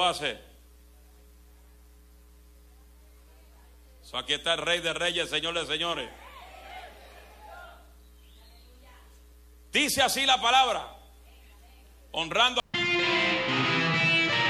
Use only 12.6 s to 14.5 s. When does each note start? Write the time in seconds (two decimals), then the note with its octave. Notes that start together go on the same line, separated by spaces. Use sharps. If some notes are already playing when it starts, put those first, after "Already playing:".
12.74 F4
12.99 E4 C5
13.48 C3 G#4
13.63 E3 E4
13.94 E4
14.29 A#4 D5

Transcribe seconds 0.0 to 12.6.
hace? So, aquí está el rey de reyes, señor de señores. Dice así la palabra, honrando